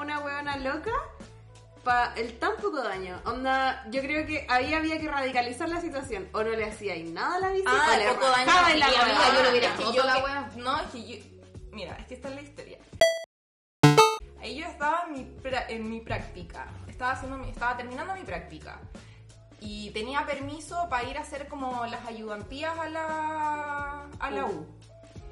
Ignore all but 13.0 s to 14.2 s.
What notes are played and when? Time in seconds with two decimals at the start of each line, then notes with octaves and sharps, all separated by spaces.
13.01 E5
13.83 D3 D4
13.98 A4 A5 D#6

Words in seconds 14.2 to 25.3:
Ahí yo estaba en mi, pra- en mi práctica. Estaba, haciendo mi- estaba terminando mi práctica. Y tenía permiso para ir a hacer como las ayudantías a la, a la U.